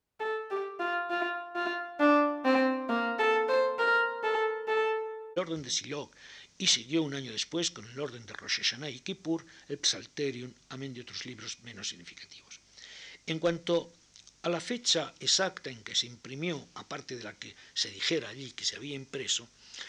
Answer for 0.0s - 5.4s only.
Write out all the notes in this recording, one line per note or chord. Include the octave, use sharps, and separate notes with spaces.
A4
G4
F4
F4
F4
D4
C4
A#3
A4
C5
A#4
A4
A4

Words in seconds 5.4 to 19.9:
orden de Siloc, y siguió un año después con el orden de Rosh Hashanah y Kippur, el Psalterium, amén de otros libros menos significativos. En cuanto a la fecha exacta en que se imprimió, aparte de la que se dijera allí que se había impreso,